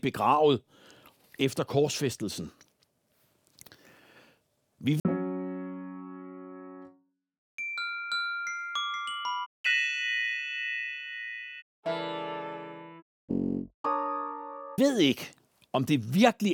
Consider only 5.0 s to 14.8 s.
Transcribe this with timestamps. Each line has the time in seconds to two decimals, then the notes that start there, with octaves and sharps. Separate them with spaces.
5.05 F#3 C#4
7.58 D7
7.78 F6
8.12 F6
8.47 C7
8.75 D6
8.94 C7
9.07 F#7
9.25 B5
9.64 F#6 A#6 B6 D#7 E7 F#7
11.86 C#3 E3 G#3 A4 A#4 D5 E5 B5
13.29 F#1
13.84 D4 A#4 C#5 D#6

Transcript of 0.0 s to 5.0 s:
begravet efter korsfæstelsen. Vi